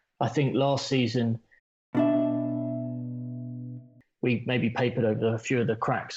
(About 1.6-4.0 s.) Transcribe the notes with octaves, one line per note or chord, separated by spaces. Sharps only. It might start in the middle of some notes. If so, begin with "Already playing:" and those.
B2 D4 E5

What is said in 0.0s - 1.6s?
I think last season